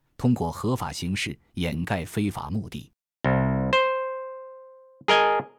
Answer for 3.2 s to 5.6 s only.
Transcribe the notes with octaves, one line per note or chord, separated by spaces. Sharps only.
C2
C5
G#4 A#4 D#5 G#5